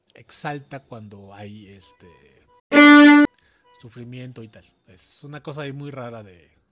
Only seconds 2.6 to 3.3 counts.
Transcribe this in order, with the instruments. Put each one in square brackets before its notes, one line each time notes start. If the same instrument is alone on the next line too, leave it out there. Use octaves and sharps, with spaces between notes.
[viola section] D4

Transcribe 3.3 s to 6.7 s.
sufrimiento y tal. Es una cosa ahí muy rara de...